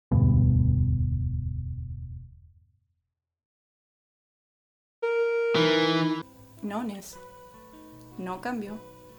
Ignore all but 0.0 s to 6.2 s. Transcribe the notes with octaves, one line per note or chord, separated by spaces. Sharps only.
E1 D2 G2 B2
A#4
E3 D#4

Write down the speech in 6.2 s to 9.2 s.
no, Nes, no cambió